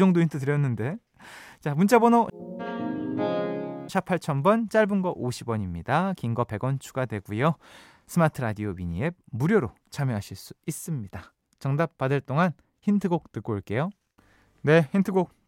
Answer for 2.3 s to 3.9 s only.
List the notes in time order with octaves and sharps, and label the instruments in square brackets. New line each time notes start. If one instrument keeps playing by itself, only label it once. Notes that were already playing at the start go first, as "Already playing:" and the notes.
Already playing: [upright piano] F3 G#3
F#3 A#3
[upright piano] G#3 C4 [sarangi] A#3
[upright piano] C3 D#3
C3 D#3
[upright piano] C#3 F3 [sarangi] G#3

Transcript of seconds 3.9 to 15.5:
샵 8000번, 짧은 거 50원입니다. 긴거 100원 추가되고요. 스마트 라디오 미니 앱 무료로 참여하실 수 있습니다. 정답 받을 동안 힌트곡 듣고 올게요. 네, 힌트곡